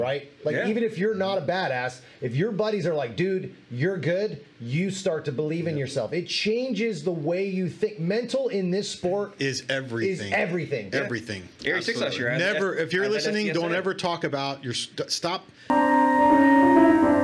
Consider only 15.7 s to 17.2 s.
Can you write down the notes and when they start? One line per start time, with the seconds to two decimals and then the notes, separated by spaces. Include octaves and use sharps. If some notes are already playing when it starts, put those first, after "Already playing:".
Already playing: C4 D4 A#5
16.19 D4
16.30 C#4 D#4
16.62 F4
16.76 E4
16.89 D#4
17.02 C4 D4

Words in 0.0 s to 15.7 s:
right? Like Yeah. even if you're not a badass, if your buddies are like, dude, you're good, you start to believe in yourself. It changes the way you think. Mental in this sport Is everything. Is everything. Everything. Area six last year. Never, S- if you're I listening, SCSA. don't ever talk about your st- stop.